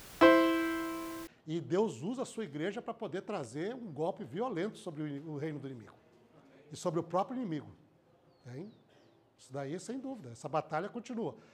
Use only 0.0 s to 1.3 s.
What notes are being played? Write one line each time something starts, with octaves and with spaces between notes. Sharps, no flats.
E4 C5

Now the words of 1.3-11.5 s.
E Deus usa a sua igreja para poder trazer um golpe violento sobre o reino do inimigo. E sobre o próprio inimigo. Hein? Isso daí, sem dúvida. Essa batalha continua.